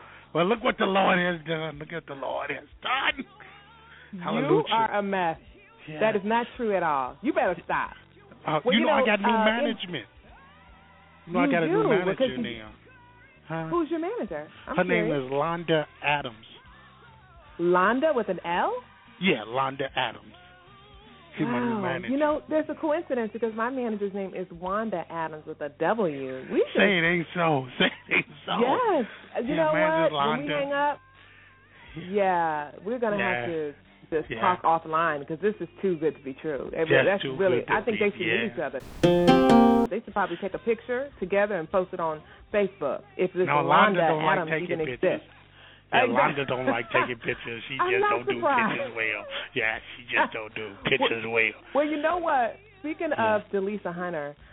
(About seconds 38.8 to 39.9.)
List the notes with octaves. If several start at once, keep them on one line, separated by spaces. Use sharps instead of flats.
F3
C4 G4
A#3